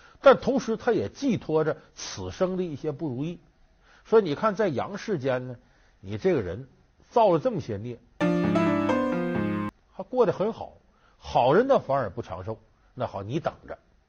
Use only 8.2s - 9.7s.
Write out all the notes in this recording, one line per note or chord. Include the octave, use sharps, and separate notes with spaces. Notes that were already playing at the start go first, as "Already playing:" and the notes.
F3 D4 D5
G#2
E4 E5
D4
B3 C5 C6
F3
G#2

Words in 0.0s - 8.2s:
但同时，他也寄托着此生的一些不如意。说，你看，在阳世间呢，你这个人造了这么些孽，